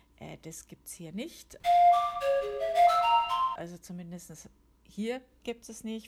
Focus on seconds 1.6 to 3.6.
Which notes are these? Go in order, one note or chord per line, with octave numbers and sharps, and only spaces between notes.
F5
D6
C#5
G#4
E5
F5
E6
A#5
C6